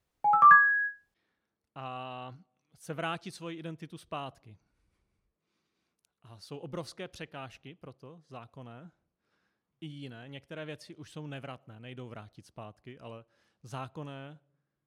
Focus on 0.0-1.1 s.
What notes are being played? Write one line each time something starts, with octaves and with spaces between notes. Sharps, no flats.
G#5
E6
D6
G#6